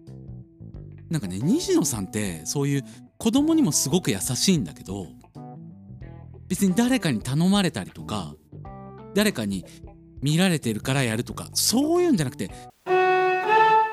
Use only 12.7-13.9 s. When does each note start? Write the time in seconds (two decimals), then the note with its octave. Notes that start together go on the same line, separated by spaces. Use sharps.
12.88 F#4
13.46 A4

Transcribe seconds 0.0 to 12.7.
なんかね西野さんってそういう子供にもすごく優しいんだけど別に誰かに頼まれたりとか誰かに見られてるからやるとかそういうんじゃなくて